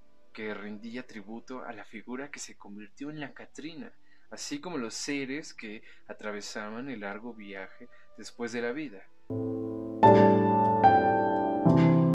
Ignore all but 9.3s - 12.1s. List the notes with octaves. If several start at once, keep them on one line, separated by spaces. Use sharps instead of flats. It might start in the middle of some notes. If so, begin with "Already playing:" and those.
Already playing: A2 C4
A2 G3 D4 A5
G5
C3 E3 C4